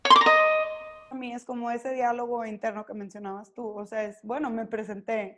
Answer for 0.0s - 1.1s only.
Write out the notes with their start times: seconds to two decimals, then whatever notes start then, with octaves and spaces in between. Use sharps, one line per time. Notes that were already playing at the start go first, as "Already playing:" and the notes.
0.05 C#5
0.10 C6
0.16 D6
0.21 A#5
0.26 D#5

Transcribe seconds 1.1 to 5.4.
a mí es como ese diálogo interno que mencionabas tú, o sea, es, bueno, me presenté,